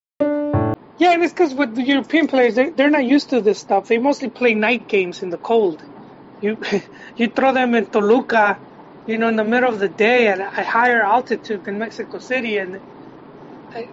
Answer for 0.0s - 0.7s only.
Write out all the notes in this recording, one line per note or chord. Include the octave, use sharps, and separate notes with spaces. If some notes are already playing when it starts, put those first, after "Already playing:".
D4
A2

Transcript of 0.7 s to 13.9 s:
yeah, and it's because with the European players, they, they're not used to this stuff. They mostly play night games in the cold. You you throw them in Toluca, you know, in the middle of the day at a higher altitude than Mexico City, and